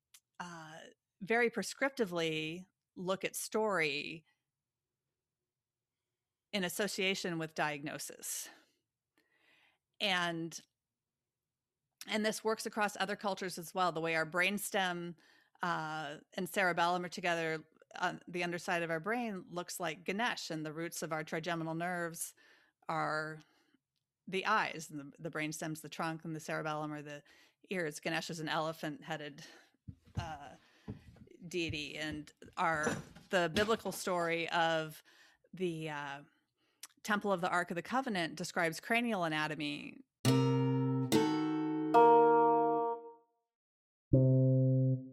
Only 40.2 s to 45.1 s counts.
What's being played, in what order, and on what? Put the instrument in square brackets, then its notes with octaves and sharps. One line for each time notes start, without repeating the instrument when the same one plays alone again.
[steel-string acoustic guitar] C3 A#4
D#3 F#4 A4
[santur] A#3
[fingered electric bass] C3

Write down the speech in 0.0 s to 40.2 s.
uh, very prescriptively look at story in association with diagnosis and and this works across other cultures as well the way our brainstem uh, and cerebellum are together on the underside of our brain looks like ganesh and the roots of our trigeminal nerves are the eyes and the, the brain stem's the trunk and the cerebellum are the ears ganesh is an elephant headed uh, deity and our the biblical story of the uh, Temple of the Ark of the Covenant describes cranial anatomy